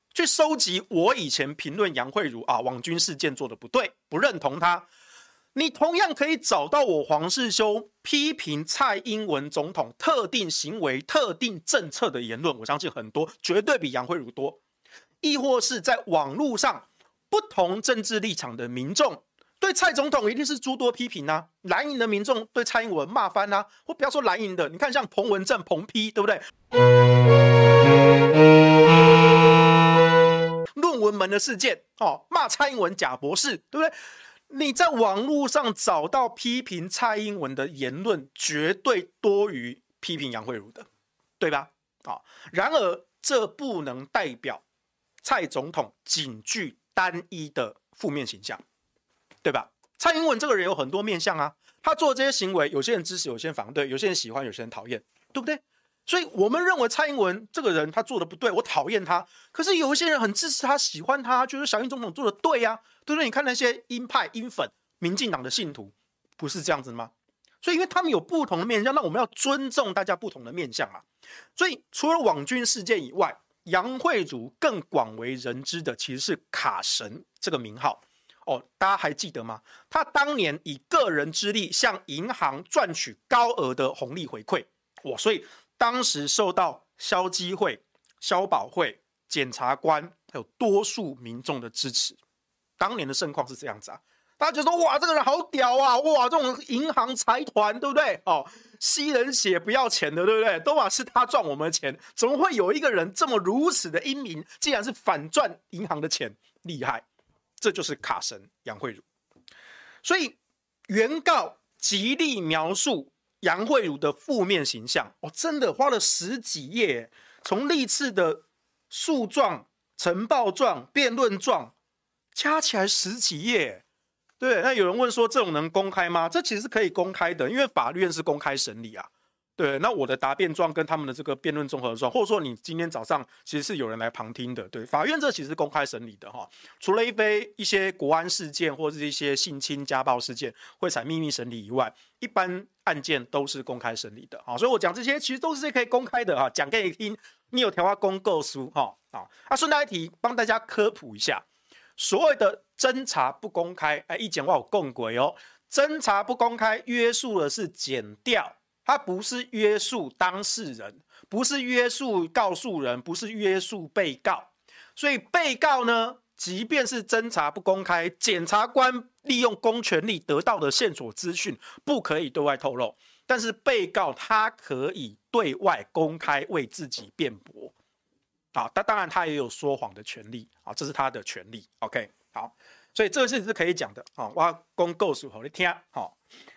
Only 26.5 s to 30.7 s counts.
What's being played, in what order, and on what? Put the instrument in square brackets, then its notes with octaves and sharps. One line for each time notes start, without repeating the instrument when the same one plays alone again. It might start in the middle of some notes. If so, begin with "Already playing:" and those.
[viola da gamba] B2 [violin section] B4
[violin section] A#4 C#5
[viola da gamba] C#3
[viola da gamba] D#3 [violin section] A#4
[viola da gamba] E3
[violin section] B4